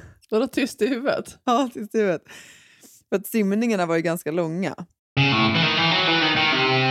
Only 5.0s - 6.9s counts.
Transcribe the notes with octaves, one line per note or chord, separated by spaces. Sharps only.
C#3
A2
E3
D#3
E3
F#3
E3
D#3
D#3
C3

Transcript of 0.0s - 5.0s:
Vadå tyst i huvudet? ja, tills du vet. För att simningarna var ju ganska långa.